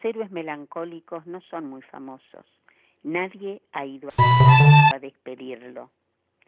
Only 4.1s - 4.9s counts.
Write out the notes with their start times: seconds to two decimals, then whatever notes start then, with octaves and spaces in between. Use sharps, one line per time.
4.19 B2 B5
4.40 C3
4.50 A5
4.60 D3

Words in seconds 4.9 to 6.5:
a despedirlo.